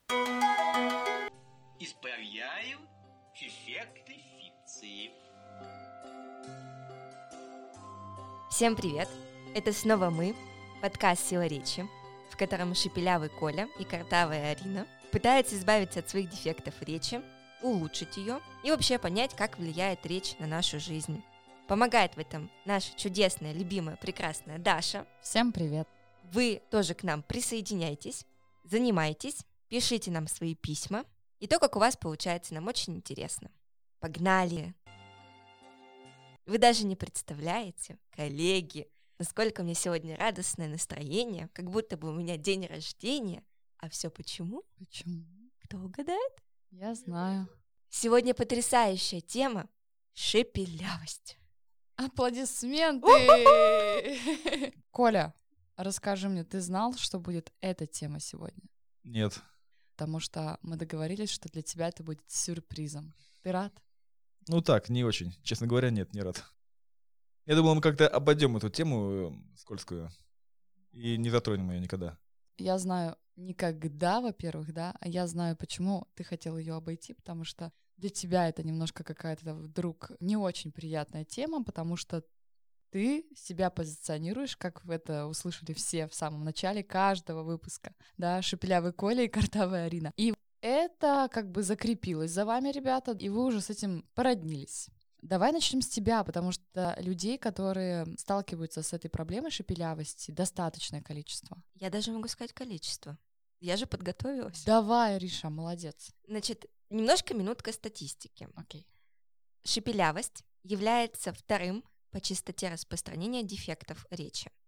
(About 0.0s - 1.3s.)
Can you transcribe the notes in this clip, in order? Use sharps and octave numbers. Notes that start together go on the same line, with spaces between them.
B3
B3
G#4
E4
B3
B3
G#4